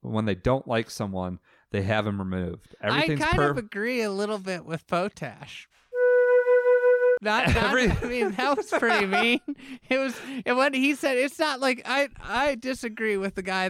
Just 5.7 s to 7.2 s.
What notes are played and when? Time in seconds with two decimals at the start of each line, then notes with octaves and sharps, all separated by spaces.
5.93 B4